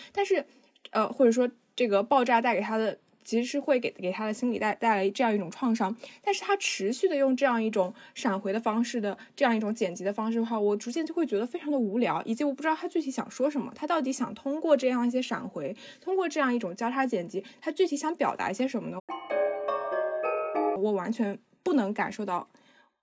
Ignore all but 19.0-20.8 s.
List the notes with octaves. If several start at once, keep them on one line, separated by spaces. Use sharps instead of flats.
E4 G5 C6
C#4 G#4 C#5 D5 E5 G5
C#5 E5 A#5 C#6 D6
F#4 C#5 D#5
G#4 A#4 B4 G5 A5
D#4 F#4 G#4 F5 G#5